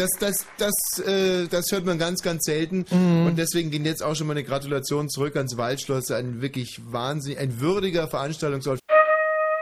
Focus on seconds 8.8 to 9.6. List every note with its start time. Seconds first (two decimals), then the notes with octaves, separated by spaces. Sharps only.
8.89 D#5
9.05 D#5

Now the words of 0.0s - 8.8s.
Das, das, das, äh, das hört man ganz, ganz selten. Mhm. Und deswegen gehen jetzt auch schon mal eine Gratulation zurück ans Waldschloss. Ein wirklich wahnsinnig, ein würdiger Veranstaltungsort.